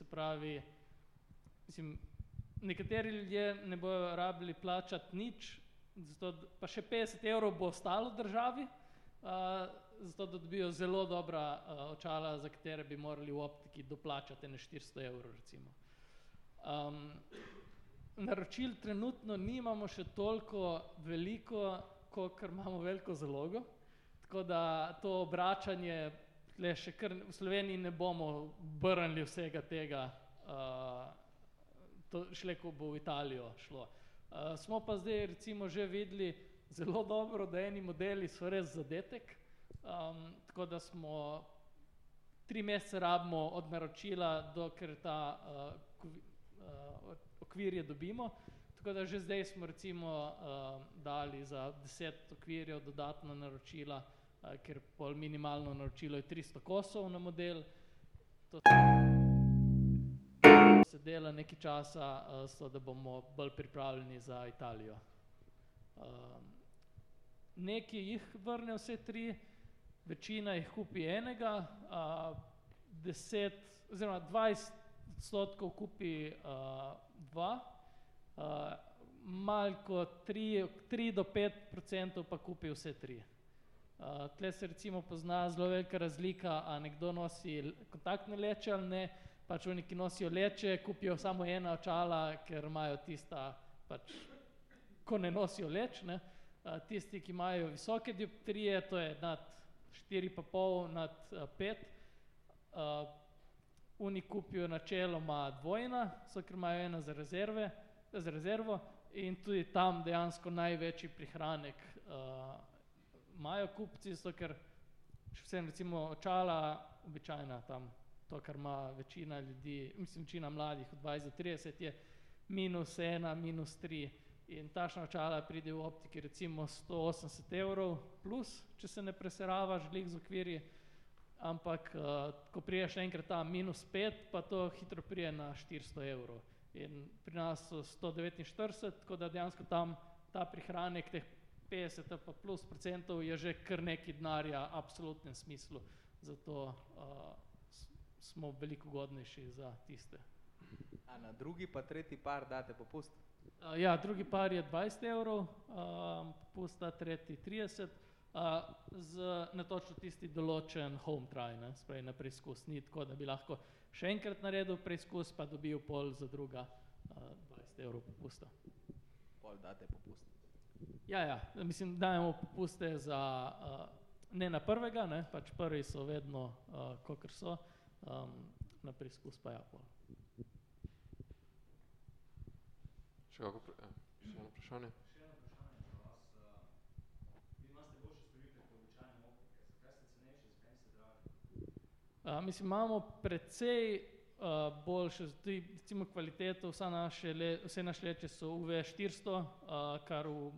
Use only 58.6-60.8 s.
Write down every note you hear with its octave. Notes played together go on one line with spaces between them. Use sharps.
C2 G#5
G#3 D4 F4 F#4 A4 A#4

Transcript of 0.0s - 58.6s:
pravi, mislim, nekateri ljudje ne bojo rabili plačati nič, zato pa še petdeset evrov bo ostalo državi, zato da dobijo zelo dobra očala, za katere bi morali v optiki doplačati ene štiristo evrov recimo. Naročil trenutno nimamo še toliko veliko, kakor imamo veliko zalogo, tako da to obračanje tule še kar v Sloveniji ne bomo obrnili vsega tega, to šele, ko bo v Italijo šlo. smo pa zdaj recimo že videli zelo dobro, da eni modeli so res zadetek, tako da smo, tri mesece rabimo od naročila, dokler ta, okvirje dobimo, tako da že zdaj smo recimo, dali za deset okvirjev dodatna naročila, ker pol minimalno naročilo je tristo kosov na model, to